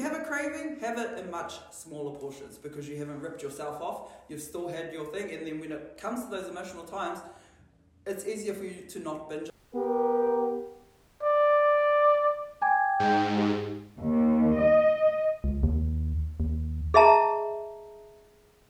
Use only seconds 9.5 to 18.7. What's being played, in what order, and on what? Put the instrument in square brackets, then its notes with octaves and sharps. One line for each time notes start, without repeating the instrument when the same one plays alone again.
[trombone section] B3 G4 A#4
[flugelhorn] D5
[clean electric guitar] G5 [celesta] G#5 D6 G#6
[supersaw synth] G#2 [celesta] G6
[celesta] G4
[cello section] D#2
D#5
[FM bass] C#2
D#2
D#2
[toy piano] G#4 D#5 E5 A5 A#5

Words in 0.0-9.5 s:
have a craving, have it in much smaller portions because you haven't ripped yourself off. You've still had your thing, and then when it comes to those emotional times, it's easier for you to not binge